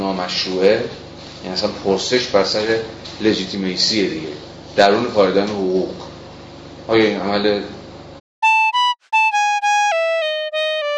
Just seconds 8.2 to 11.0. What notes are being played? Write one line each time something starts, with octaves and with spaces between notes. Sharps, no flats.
A5
B5
A5
G#5
G#5
E5
D#5
D#5
D5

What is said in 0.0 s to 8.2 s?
نامشروعه؟ یعنی اصلا پرسش بر سر لجیتیمیسیه دیگه. درون پارادایم حقوق. آیا این عمل